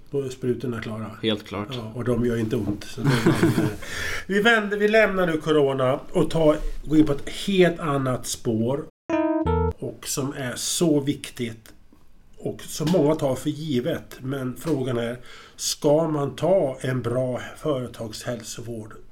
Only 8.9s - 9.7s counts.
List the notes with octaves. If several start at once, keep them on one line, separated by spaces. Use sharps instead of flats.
D#4 E4
E2 A4 A#4